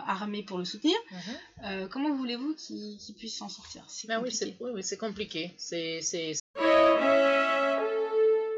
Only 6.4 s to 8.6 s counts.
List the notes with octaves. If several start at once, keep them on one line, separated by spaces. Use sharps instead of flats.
E4 C#5 D#5
C#4 E5
A4